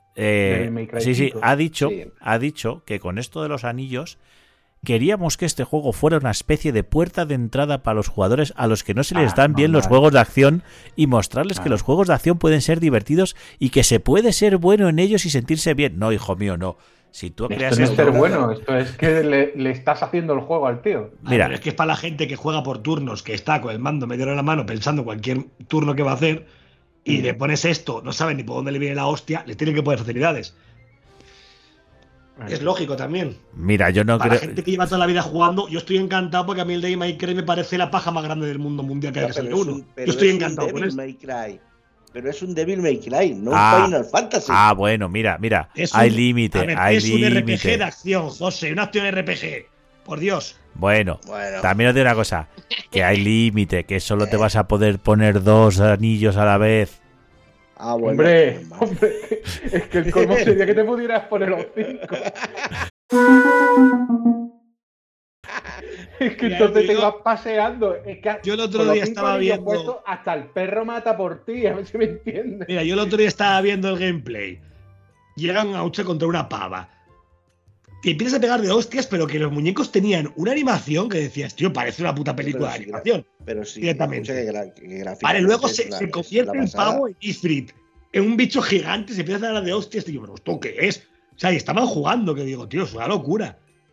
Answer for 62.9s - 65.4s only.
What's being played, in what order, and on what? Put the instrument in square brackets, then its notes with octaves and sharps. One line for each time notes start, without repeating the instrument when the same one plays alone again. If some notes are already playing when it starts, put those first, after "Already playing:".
[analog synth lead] B3 [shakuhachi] B4
[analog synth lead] C4
C#4
C#4
C4
B3
A#3
A#3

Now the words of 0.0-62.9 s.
Eh, sí, sí, 5. ha dicho, Sí. ha dicho que con esto de los anillos queríamos que este juego fuera una especie de puerta de entrada para los jugadores a los que no se les Ah, dan bien los juegos de acción y mostrarles que Ah. los juegos de acción pueden ser divertidos y que se puede ser bueno en ellos y sentirse bien. No, hijo mío, no. Si tú creas Esto no es ser bueno, esto es que le, le estás haciendo el juego al tío. Ah, Mira. pero es que es para la gente que juega por turnos, que está con el mando medio en la mano pensando cualquier turno que va a hacer, y le pones esto, no sabe ni por dónde le viene la hostia, le tienen que poner facilidades. Es lógico también. mira, yo no para la creo. gente que lleva toda la vida jugando, yo estoy encantado porque a mí el Devil May Cry me parece la paja más grande del mundo mundial que hay que Pero ser es uno. un- Yo estoy es un encantado con Devil esto. May Cry. Pero es un Devil May Cry, no Ah. un Final Fantasy. Ah, bueno, mira, mira, Es hay un- límite, hay es un RPG límite. de acción, José, una acción RPG. Por Dios. Bueno, Bueno, también os digo una cosa, que hay límite, que solo te vas a poder poner dos anillos a la vez. ah, bueno. hombre, es que el colmo sería que te pudieras poner los cinco.